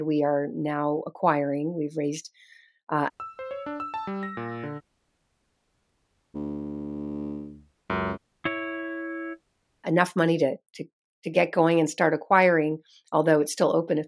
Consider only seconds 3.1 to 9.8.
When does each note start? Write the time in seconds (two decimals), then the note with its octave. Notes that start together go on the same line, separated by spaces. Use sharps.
3.20 E6
3.39 C5
3.51 C#5
3.66 D4
3.80 E6
3.94 A5
4.07 G3
4.23 A#6
4.37 A#2
4.63 D3
6.35 D2
7.90 C#2 F#2
8.45 E4 C#5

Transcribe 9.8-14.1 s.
enough money to, to to get going and start acquiring, although it's still open if